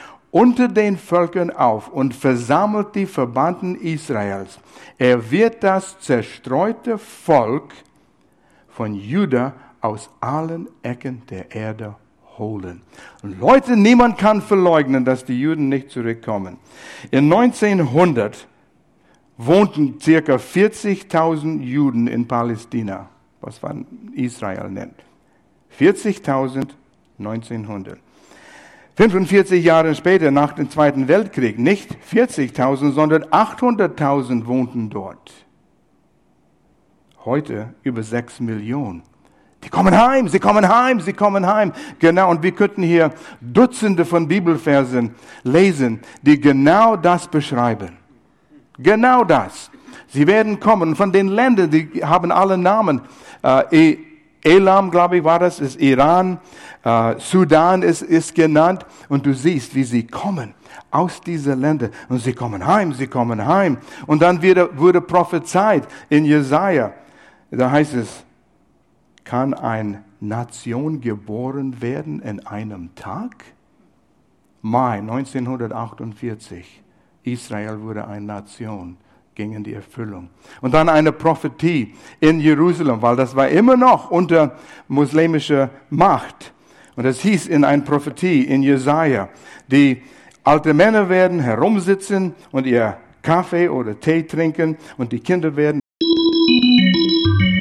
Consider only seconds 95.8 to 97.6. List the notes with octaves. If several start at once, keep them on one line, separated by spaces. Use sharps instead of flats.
E4
E4
E4
B3
B3
F#3
E4
E4
G2
F#3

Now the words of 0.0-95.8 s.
unter den Völkern auf und versammelt die Verbannten Israels. Er wird das zerstreute Volk von Juda aus allen Ecken der Erde holen. Und Leute, niemand kann verleugnen, dass die Juden nicht zurückkommen. In 1900 wohnten circa 40.000 Juden in Palästina, was man Israel nennt. 40.000 1900. 45 Jahre später, nach dem Zweiten Weltkrieg, nicht 40.000, sondern 800.000 wohnten dort. Heute über 6 Millionen. Die kommen heim, sie kommen heim, sie kommen heim. Genau, und wir könnten hier Dutzende von Bibelversen lesen, die genau das beschreiben. Genau das. Sie werden kommen von den Ländern, die haben alle Namen. Äh, e- Elam, glaube ich, war das, ist Iran. Äh, Sudan ist, ist genannt. Und du siehst, wie sie kommen aus diesen Ländern. Und sie kommen heim, sie kommen heim. Und dann wurde, wurde prophezeit in Jesaja. Da heißt es, kann ein Nation geboren werden in einem Tag? Mai 1948. Israel wurde eine Nation, ging in die Erfüllung. Und dann eine Prophetie in Jerusalem, weil das war immer noch unter muslimischer Macht. Und es hieß in einer Prophetie in Jesaja, die alte Männer werden herumsitzen und ihr Kaffee oder Tee trinken und die Kinder werden